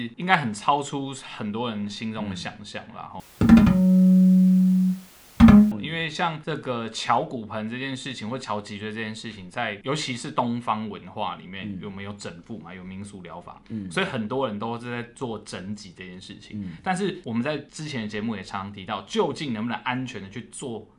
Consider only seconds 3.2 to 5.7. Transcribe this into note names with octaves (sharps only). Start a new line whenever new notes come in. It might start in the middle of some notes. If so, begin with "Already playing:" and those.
B3
A#3
G#3
F#3
A#3
G#3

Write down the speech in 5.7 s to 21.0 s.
嗯、因为像这个敲骨盆这件事情，或敲脊椎这件事情，在尤其是东方文化里面，有没有整复嘛？有民俗疗法，嗯，所以很多人都是在做整脊这件事情。嗯、但是我们在之前的节目也常常提到，究竟能不能安全的去做？